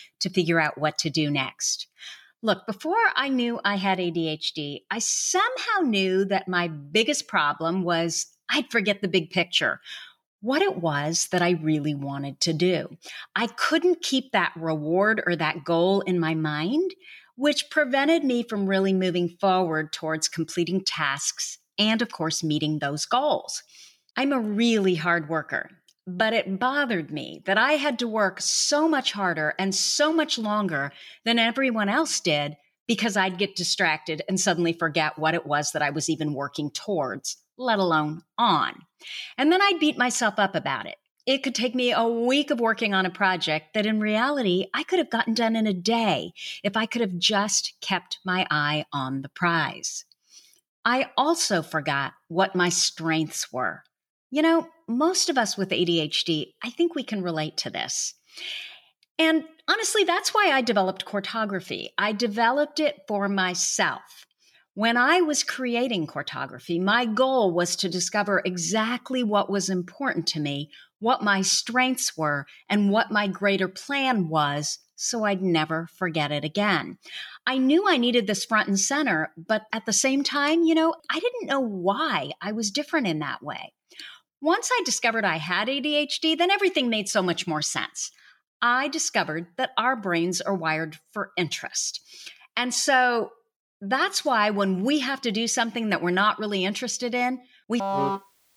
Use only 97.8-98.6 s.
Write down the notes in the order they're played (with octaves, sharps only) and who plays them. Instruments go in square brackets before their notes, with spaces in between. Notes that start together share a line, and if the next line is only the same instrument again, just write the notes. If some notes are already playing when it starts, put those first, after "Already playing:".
Already playing: [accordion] G3
C#3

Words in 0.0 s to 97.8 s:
to figure out what to do next. Look, before I knew I had ADHD, I somehow knew that my biggest problem was I'd forget the big picture what it was that I really wanted to do. I couldn't keep that reward or that goal in my mind, which prevented me from really moving forward towards completing tasks and, of course, meeting those goals. I'm a really hard worker, but it bothered me that I had to work so much harder and so much longer than everyone else did because I'd get distracted and suddenly forget what it was that I was even working towards let alone on. And then I'd beat myself up about it. It could take me a week of working on a project that in reality I could have gotten done in a day if I could have just kept my eye on the prize. I also forgot what my strengths were. You know, most of us with ADHD, I think we can relate to this. And honestly, that's why I developed Courtography. I developed it for myself. When I was creating Courtography, my goal was to discover exactly what was important to me, what my strengths were, and what my greater plan was so I'd never forget it again. I knew I needed this front and center, but at the same time, you know, I didn't know why I was different in that way. Once I discovered I had ADHD, then everything made so much more sense. I discovered that our brains are wired for interest. And so that's why when we have to do something that we're not really interested in, we